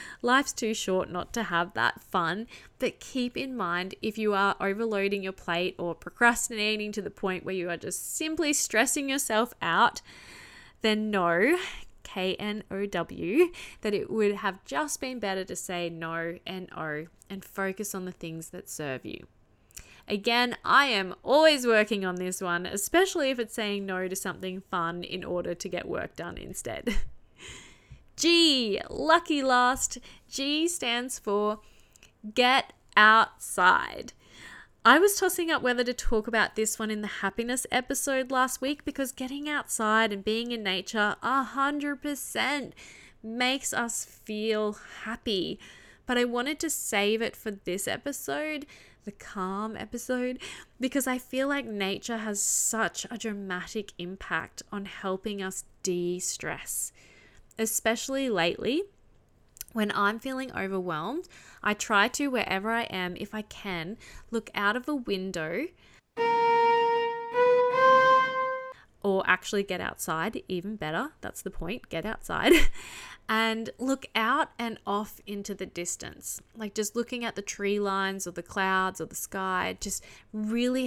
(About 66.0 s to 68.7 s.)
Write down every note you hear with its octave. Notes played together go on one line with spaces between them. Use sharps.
A#4
B4
C5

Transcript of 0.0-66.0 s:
Life's too short not to have that fun, but keep in mind if you are overloading your plate or procrastinating to the point where you are just simply stressing yourself out, then no, K N O W, that it would have just been better to say no and O and focus on the things that serve you. Again, I am always working on this one, especially if it's saying no to something fun in order to get work done instead. G, lucky last. G stands for get outside. I was tossing up whether to talk about this one in the happiness episode last week because getting outside and being in nature a hundred percent makes us feel happy. but I wanted to save it for this episode, the calm episode, because I feel like nature has such a dramatic impact on helping us de stress, especially lately. When I'm feeling overwhelmed, I try to, wherever I am, if I can, look out of a window